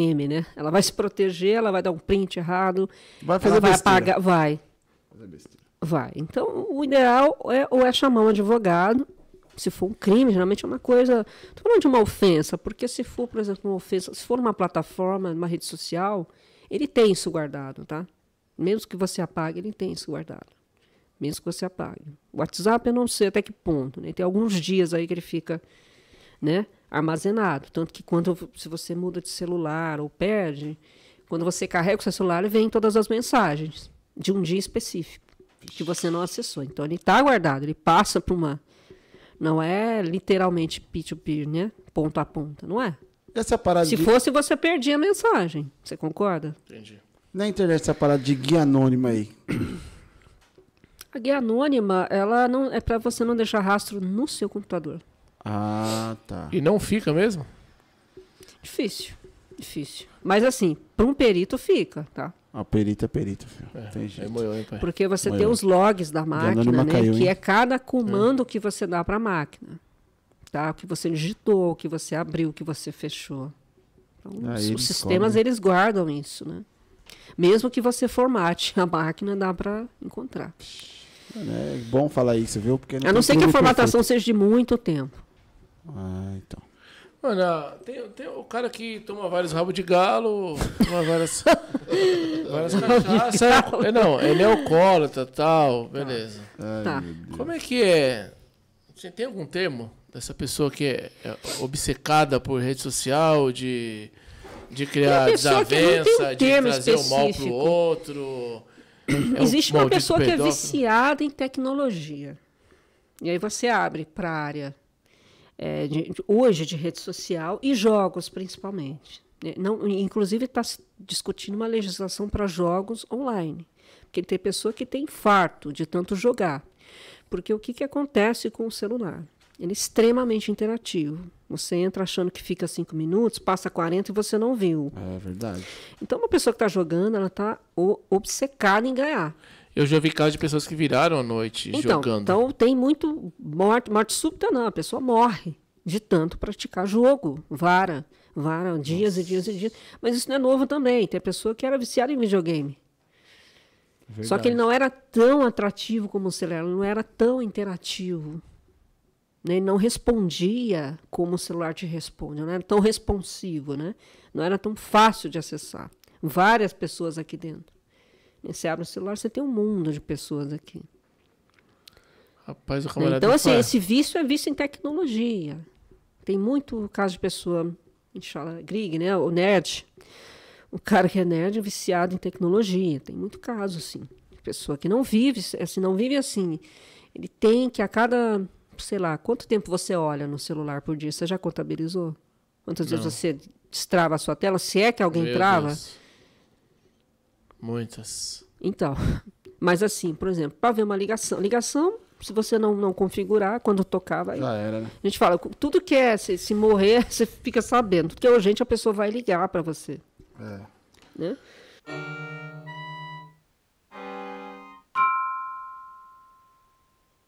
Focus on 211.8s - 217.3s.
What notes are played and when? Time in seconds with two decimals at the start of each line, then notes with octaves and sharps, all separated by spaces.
211.87 D3 D#3 F#4 A#4
212.67 B5
213.92 G3 C#4 B4 G#5 A#5 C6 D#6
214.95 C6 E6 F6 D7